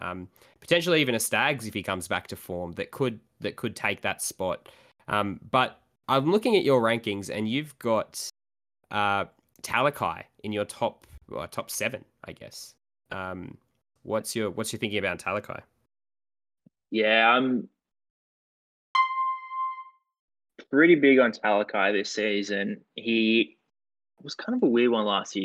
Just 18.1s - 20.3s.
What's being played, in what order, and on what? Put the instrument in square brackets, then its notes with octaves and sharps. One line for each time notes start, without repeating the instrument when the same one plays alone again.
[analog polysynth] C6